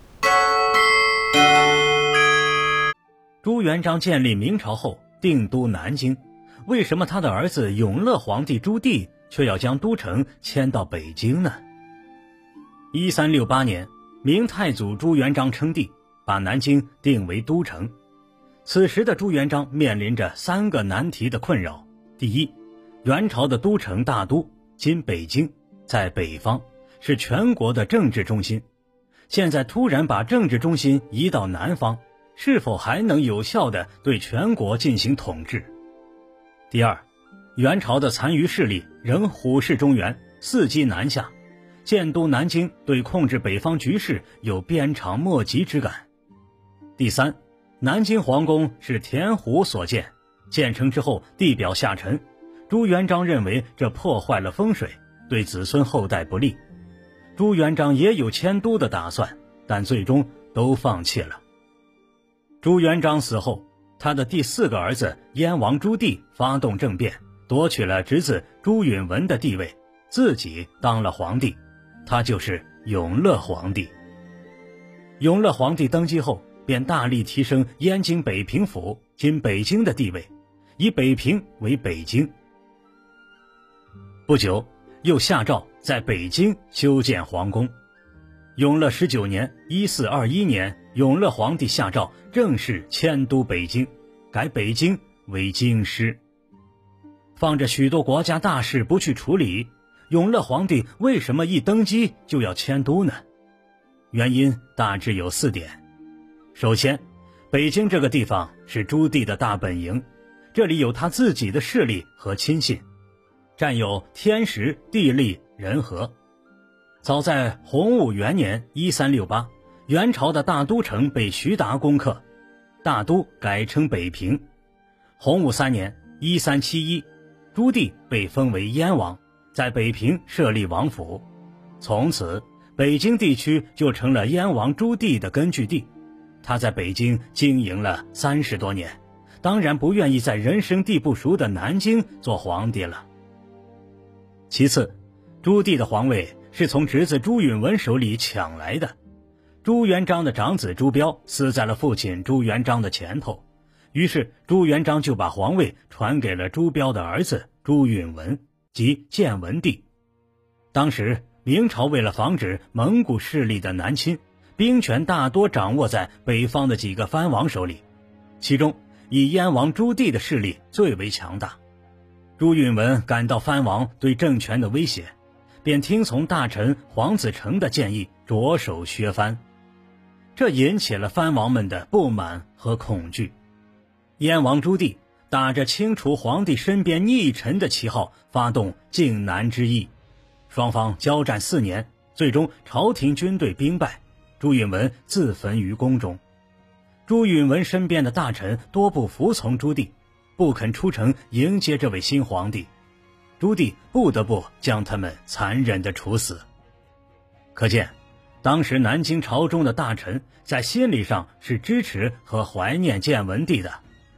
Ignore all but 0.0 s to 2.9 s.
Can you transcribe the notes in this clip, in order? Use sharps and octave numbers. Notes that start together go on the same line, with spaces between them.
A4 C#5 F#5 C#6 B6
C6 E6 B6 C7
D3 F#4 D#7 G7
A5
D#6 G#6 D7